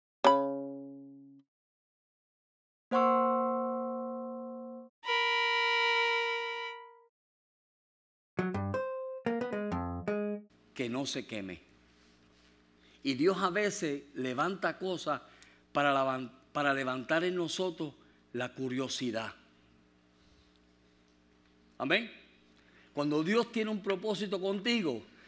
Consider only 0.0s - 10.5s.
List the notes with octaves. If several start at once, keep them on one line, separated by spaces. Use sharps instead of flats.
C#3 B5
A#3 C5 F#5 C6 C#6 E6
A#4 B5
F#3
G2
C5
A#3
B3
G#3
F2
G#3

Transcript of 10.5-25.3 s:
que no se queme? Y Dios a veces levanta cosas para, para levantar en nosotros la curiosidad. Amén. Cuando Dios tiene un propósito contigo,